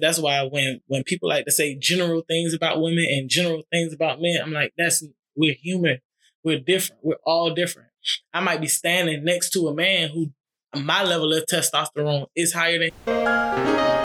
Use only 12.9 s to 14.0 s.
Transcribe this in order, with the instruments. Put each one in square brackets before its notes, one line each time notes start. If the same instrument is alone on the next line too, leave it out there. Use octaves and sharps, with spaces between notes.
[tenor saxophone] A#3 [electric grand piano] C5 D#5
[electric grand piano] G#5 F6 G#6
C3 G4
C#4 D#4 G#4
[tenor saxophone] D#5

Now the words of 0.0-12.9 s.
that's why when when people like to say general things about women and general things about men, I'm like, that's we're human. We're different. We're all different. I might be standing next to a man who my level of testosterone is higher than